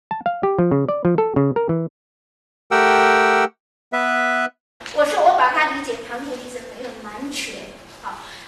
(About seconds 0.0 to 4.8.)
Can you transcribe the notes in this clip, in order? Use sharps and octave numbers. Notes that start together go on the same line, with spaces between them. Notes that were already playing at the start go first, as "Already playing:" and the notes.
A5
F5
G4
F3
C#3
D5
F3
A4
C#3
A#4
E3
A3 G4 A#4 F#5 G5 E6
B3 B4 E5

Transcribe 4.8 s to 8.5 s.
我说我把它理解，盘古理解没有男权，啊，